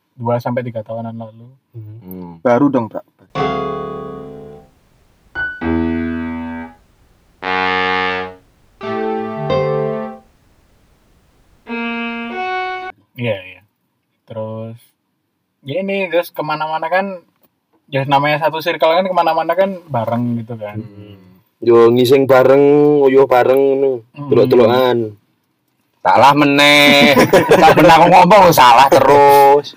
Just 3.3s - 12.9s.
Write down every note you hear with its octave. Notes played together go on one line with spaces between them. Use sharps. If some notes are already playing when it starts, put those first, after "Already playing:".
D2 F#3 G#3 C4 G#4 F5 G5
F#6
E2
F#2
A2 A3 G4
D3
C5
A#3
F#4